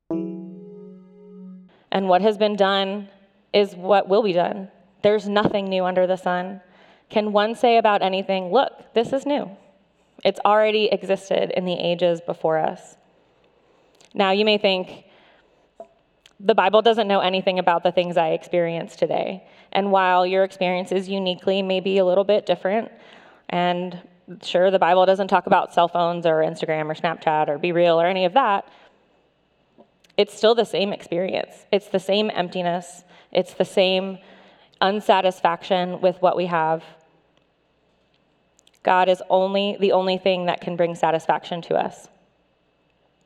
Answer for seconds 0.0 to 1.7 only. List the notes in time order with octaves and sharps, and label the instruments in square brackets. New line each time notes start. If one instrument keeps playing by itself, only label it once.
[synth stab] E3 [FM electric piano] F#3 G#4